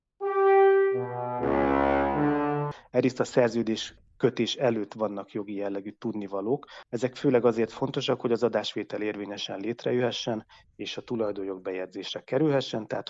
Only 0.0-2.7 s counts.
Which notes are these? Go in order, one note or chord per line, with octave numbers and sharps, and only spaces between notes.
G4
B2
C#2
D3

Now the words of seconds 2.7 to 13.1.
Egyrészt a szerződés kötés előtt vannak jogi jellegű tudnivalók. Ezek főleg azért fontosak, hogy az adásvétel érvényesen létrejöhessen, és a tulajdonjog bejegyzésre kerülhessen, tehát